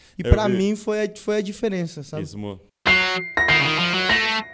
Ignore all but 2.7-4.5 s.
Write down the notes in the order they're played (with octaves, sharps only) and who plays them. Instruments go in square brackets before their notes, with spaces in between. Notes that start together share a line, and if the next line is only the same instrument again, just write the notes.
[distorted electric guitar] F#3 [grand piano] C7
[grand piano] A#6
[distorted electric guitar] D#3 [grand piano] C7
[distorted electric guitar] C#3
D#3
F3
F#3
[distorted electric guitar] A3 [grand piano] A#6